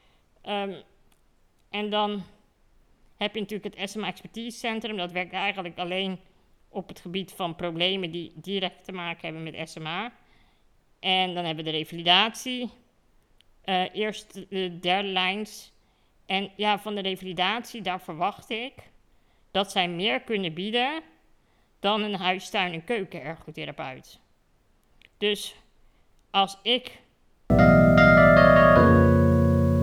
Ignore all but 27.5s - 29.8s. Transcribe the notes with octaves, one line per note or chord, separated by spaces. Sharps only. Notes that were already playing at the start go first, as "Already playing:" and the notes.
Already playing: B1 A2 E3 G3 B3 D5 E5
D#5 F5
D#5 F5
D5 E5
C#5 D#5
C#5 D#5
F2 C#3 F3 A#3 B4 C#5